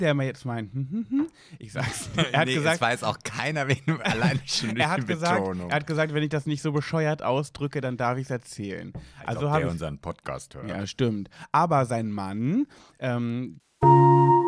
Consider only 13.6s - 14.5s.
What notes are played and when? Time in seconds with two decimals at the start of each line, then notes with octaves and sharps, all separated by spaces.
13.83 C#3 F4 A#5